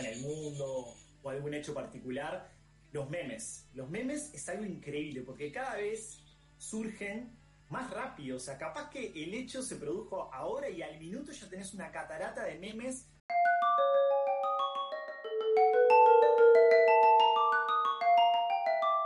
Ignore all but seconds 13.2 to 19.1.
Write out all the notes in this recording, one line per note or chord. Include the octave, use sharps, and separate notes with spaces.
F5
F#6
D6
C#5
C#5
G#5
G5
D#6
C#6
C#6
D#5
D#5
A4
A4
F#5
B4
A5
A#4
D5
A#4
E5
E5
A5
A5
A#5
D6
F#6
D#6
C#6
F5
A#5
A#5
G5
E5
D6